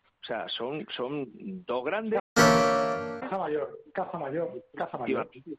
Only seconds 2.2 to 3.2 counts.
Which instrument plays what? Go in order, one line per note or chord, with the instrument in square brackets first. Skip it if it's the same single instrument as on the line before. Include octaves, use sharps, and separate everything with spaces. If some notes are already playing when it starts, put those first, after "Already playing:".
[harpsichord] A#3 D4 G4 B4 C#5 E5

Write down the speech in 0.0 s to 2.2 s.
O sea, son, son dos grandes.